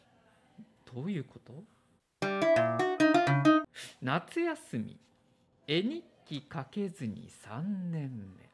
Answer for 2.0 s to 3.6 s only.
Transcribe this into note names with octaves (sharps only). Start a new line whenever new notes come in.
G3
E4
A#2
F#4
D#4
F4
C#3
D#4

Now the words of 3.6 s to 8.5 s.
夏休み 絵日記書けずに3年目。